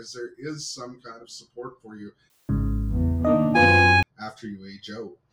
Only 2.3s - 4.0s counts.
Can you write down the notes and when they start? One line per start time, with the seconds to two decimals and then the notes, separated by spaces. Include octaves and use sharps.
2.49 G#1 G#2 C#3
2.91 E2
3.25 D#3 A#3 D4 D#4 D#5
3.55 F#2 C4 F4 B4 G#5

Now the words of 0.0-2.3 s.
is there is some kind of support for you